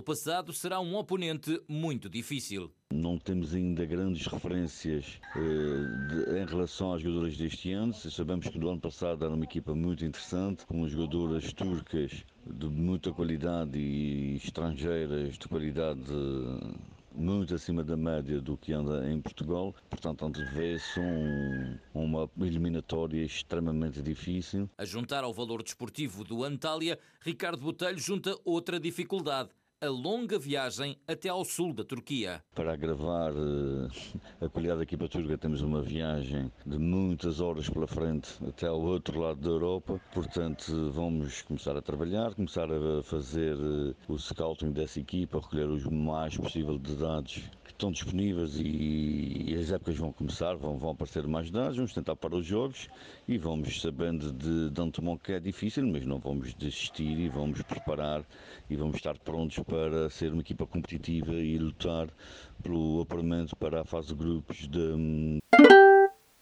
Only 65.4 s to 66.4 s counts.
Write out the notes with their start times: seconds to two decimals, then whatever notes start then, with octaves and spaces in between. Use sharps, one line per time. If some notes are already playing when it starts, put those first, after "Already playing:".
65.53 F5
65.59 D4
65.64 B4
65.70 G4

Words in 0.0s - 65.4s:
passado será um oponente muito difícil. Não temos ainda grandes referências eh, de, em relação às jogadoras deste ano. Sabemos que do ano passado era uma equipa muito interessante, com jogadoras turcas de muita qualidade e estrangeiras de qualidade muito acima da média do que anda em Portugal, portanto antevê-se um, uma eliminatória extremamente difícil. A juntar ao valor desportivo do Antália, Ricardo Botelho junta outra dificuldade a longa viagem até ao sul da Turquia. Para agravar uh, a qualidade da equipa turca, temos uma viagem de muitas horas pela frente até ao outro lado da Europa. Portanto, vamos começar a trabalhar, começar a fazer uh, o scouting dessa equipa, recolher os mais possível de dados que estão disponíveis e, e as épocas vão começar, vão, vão aparecer mais dados, vamos tentar para os jogos e vamos sabendo de, de antemão que é difícil, mas não vamos desistir e vamos preparar e vamos estar prontos para ser uma equipa competitiva e lutar pelo apuramento para a fase de grupos de,